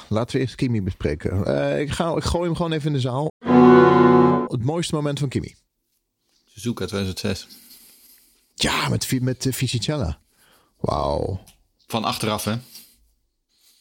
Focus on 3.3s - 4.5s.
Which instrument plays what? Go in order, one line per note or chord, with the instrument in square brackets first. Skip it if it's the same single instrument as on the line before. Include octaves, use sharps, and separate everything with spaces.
[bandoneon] F#2 D3 [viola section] B3 F4 F#4